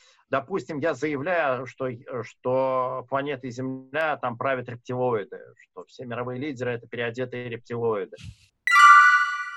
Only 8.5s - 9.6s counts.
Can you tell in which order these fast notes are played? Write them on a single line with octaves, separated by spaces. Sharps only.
B6 F6 D6 F#6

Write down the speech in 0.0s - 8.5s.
Допустим, я заявляю, что, что планетой Земля там правят рептилоиды, что все мировые лидеры— это переодетые рептилоиды.